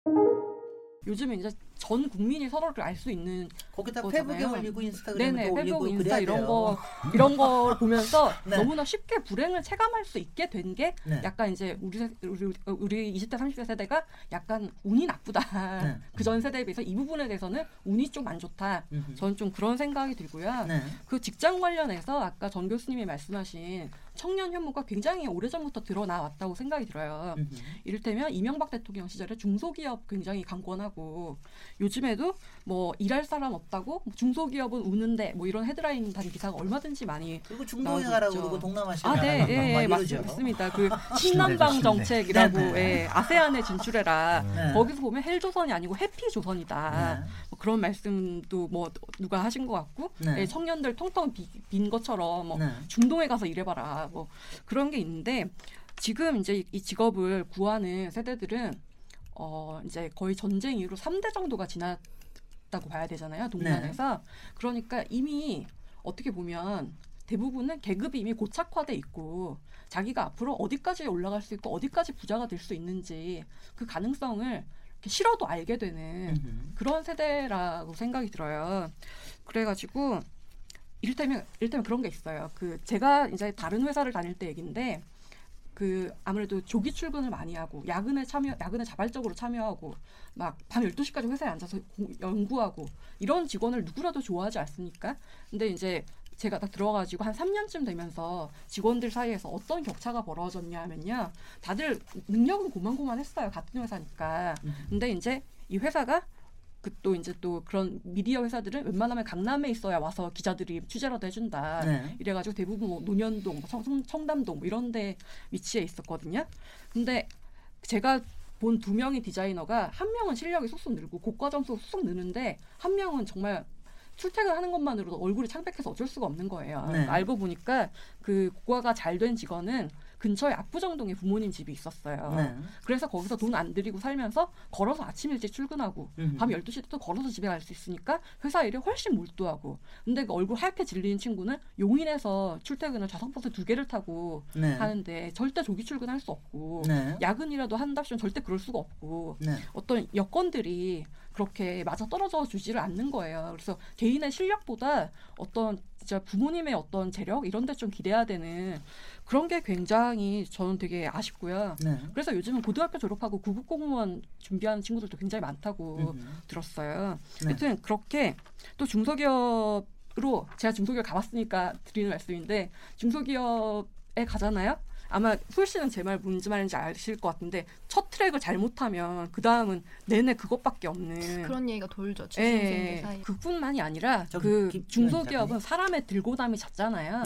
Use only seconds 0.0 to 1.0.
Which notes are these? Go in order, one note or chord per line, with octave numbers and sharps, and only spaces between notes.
D#4
G#4
A#4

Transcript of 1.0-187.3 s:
요즘에 이제 전 국민이 서로를 알 수 있는 거기다 페북에 올리고 인스타그램에 네네, 페북, 인스타 이런 거 이런 걸 보면서 네. 너무나 쉽게 불행을 체감할 수 있게 된게 네. 약간 이제 우리 우리 우리 20대 30대 세대가 약간 운이 나쁘다. 네. 그전 세대에 비해서 이 부분에 대해서는 운이 좀 안 좋다. 저는 좀 그런 생각이 들고요. 네. 그 직장 관련해서 아까 전 교수님이 말씀하신 청년 혐오가 굉장히 오래전부터 드러나왔다고 생각이 들어요. 음흠. 이를테면 이명박 대통령 시절에 중소기업 굉장히 강권하고 요즘에도 뭐 일할 사람 없다고 뭐 중소기업은 우는데 뭐 이런 헤드라인 단 기사가 얼마든지 많이 그리고 중동에 가라고 그러고 동남아시아 아, 네, 예, 예, 맞습니다. 그 신남방 정책이라고 네, 네. 예, 아세안에 진출해라. 네. 거기서 보면 헬조선이 아니고 해피조선이다. 네. 뭐 그런 말씀도 뭐 누가 하신 것 같고 네. 예, 청년들 통통 비, 빈 것처럼 뭐 네. 중동에 가서 일해봐라. 뭐 그런 게 있는데 지금 이제 이 직업을 구하는 세대들은 어 이제 거의 전쟁 이후로 3대 정도가 지났다고 봐야 되잖아요. 동남에서. 네. 그러니까 이미 어떻게 보면 대부분은 계급이 이미 고착화돼 있고 자기가 앞으로 어디까지 올라갈 수 있고 어디까지 부자가 될 수 있는지 그 가능성을 싫어도 알게 되는 그런 세대라고 생각이 들어요. 그래가지고 이를테면 이를테면 그런 게 있어요. 그 제가 이제 다른 회사를 다닐 때 얘긴데 그 아무래도 조기 출근을 많이 하고 야근에 참여 야근에 자발적으로 참여하고 막 밤 12시까지 회사에 앉아서 공, 연구하고 이런 직원을 누구라도 좋아하지 않습니까? 근데 이제 제가 딱 들어가지고 한 3년쯤 되면서 직원들 사이에서 어떤 격차가 벌어졌냐 하면요. 다들 능력은 고만고만했어요. 같은 회사니까. 근데 이제 이 회사가 그 또 이제 또 그런 미디어 회사들은 웬만하면 강남에 있어야 와서 기자들이 취재라도 해준다. 네. 이래가지고 대부분 뭐 논현동, 뭐 청, 청담동 뭐 이런 데 위치해 있었거든요. 근데 제가 본 두 명의 디자이너가 한 명은 실력이 쏙쏙 늘고 고과 점수 쏙쏙 느는데 한 명은 정말 출퇴근하는 것만으로도 얼굴이 창백해서 어쩔 수가 없는 거예요. 네. 알고 보니까 그 고과가 잘 된 직원은 근처에 압구정동에 부모님 집이 있었어요. 네. 그래서 거기서 돈 안 들이고 살면서 걸어서 아침 일찍 출근하고 음흠. 밤 12시에 또 걸어서 집에 갈 수 있으니까 회사 일에 훨씬 몰두하고 근데 그 얼굴 하얗게 질리는 친구는 용인에서 출퇴근을 좌석버스 두 개를 타고 네. 하는데 절대 조기 출근할 수 없고 네. 야근이라도 한답시면 절대 그럴 수가 없고 네. 어떤 여건들이 그렇게 맞아 떨어져 주지를 않는 거예요. 그래서 개인의 실력보다 어떤 진짜 부모님의 어떤 재력 이런 데 좀 기대해야 되는 그런 게 굉장히 저는 되게 아쉽고요. 네. 그래서 요즘은 고등학교 졸업하고 구급 공무원 준비하는 친구들도 굉장히 많다고 음흠. 들었어요. 네. 하여튼 그렇게 또 중소기업 으로 제가 중소기업 가봤으니까 드리는 말씀인데 중소기업에 가잖아요. 아마 소희 씨는 제 말 뭔지 말인지 아실 것 같은데 첫 트랙을 잘못하면 그 다음은 내내 그것밖에 없는 그런 얘기가 돌죠. 예, 사이. 그뿐만이 아니라 그 중소기업은 사람의 들고 담이 잦잖아요.